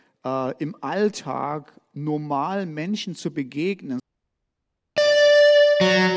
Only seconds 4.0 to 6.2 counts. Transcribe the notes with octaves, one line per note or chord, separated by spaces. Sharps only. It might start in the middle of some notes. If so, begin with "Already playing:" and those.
D5
F#3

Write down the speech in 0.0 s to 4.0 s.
äh, im Alltag normal Menschen zu begegnen,